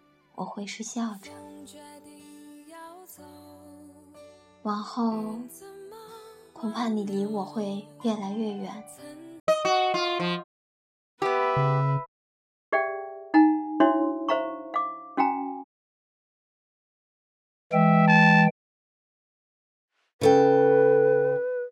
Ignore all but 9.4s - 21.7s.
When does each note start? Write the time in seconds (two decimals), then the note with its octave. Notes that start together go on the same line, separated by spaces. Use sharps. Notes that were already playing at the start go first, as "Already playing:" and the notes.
9.48 D#5
9.65 F#4
9.94 F4
10.20 F3
11.22 B3 G4 B4 E5
11.56 C#3
12.72 G4 G#4 D5 E5 F#5 G5
13.34 D#4 F#5 G#5 A#5
13.80 D4 E4 F#4 C#5 E5 C6
14.29 C5 E5 F5 A#5 C#6
14.74 F5 D6
15.17 C#4 F#4 F5 G5 G#5 A#5
17.73 E3 G#3 E5 G5
18.08 A5
20.21 C#3 A4 B4 G5